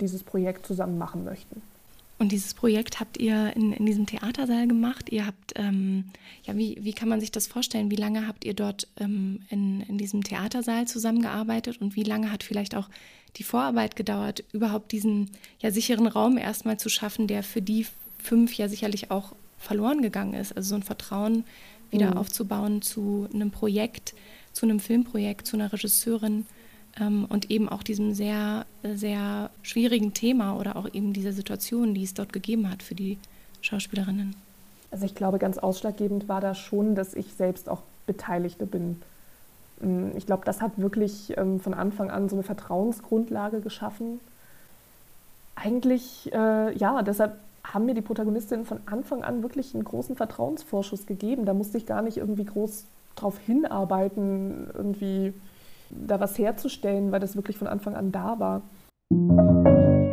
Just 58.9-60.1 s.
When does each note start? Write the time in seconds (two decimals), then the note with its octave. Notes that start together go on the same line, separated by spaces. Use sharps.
59.11 F3
59.29 F2
59.38 D#5
59.48 F2
59.65 G1 C#5
59.84 G1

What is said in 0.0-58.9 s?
dieses Projekt zusammen machen möchten. Und dieses Projekt habt ihr in, in diesem Theatersaal gemacht. Ihr habt, ähm, ja, wie, wie kann man sich das vorstellen? Wie lange habt ihr dort ähm, in, in diesem Theatersaal zusammengearbeitet und wie lange hat vielleicht auch die Vorarbeit gedauert, überhaupt diesen ja, sicheren Raum erstmal zu schaffen, der für die fünf ja sicherlich auch verloren gegangen ist? Also so ein Vertrauen wieder mhm. aufzubauen zu einem Projekt, zu einem Filmprojekt, zu einer Regisseurin ähm, und eben auch diesem sehr, sehr schwierigen Thema oder auch eben dieser Situation, die es dort gegeben hat für die Schauspielerinnen. Also ich glaube, ganz ausschlaggebend war da schon, dass ich selbst auch Beteiligte bin. Ähm, ich glaube, das hat wirklich ähm, von Anfang an so eine Vertrauensgrundlage geschaffen. Eigentlich, äh, ja, deshalb haben mir die Protagonistinnen von Anfang an wirklich einen großen Vertrauensvorschuss gegeben. Da musste ich gar nicht irgendwie groß darauf hinarbeiten, irgendwie da was herzustellen, weil das wirklich von Anfang an da war.